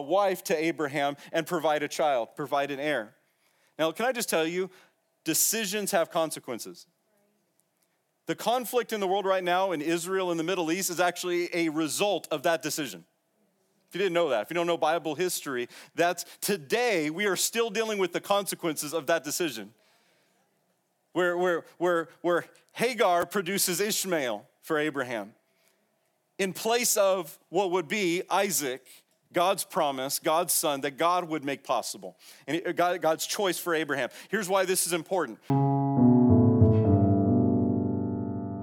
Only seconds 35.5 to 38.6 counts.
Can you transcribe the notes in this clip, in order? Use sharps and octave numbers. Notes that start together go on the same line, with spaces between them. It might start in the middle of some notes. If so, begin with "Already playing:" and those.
Already playing: C#3
B2
A2
A2
G2
A2
B2